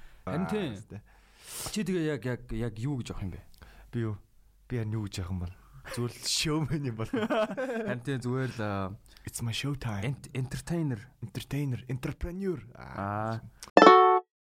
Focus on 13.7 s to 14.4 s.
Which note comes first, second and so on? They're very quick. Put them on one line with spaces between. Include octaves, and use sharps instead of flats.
A5 A4 F#4